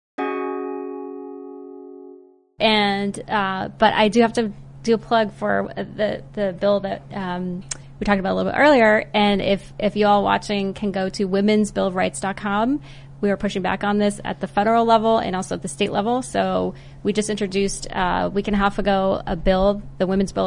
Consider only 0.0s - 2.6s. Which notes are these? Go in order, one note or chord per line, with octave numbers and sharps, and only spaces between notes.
C#4 F#4 G#4 D#5 F#5 G#5